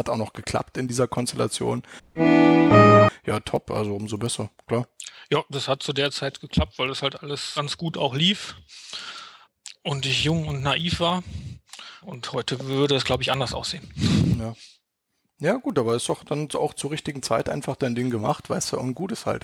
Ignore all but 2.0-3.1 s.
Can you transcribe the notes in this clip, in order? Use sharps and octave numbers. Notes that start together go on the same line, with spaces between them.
E3 B3 D4
A2 G3 G#3 D#5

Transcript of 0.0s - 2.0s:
hat auch noch geklappt in dieser Konstellation,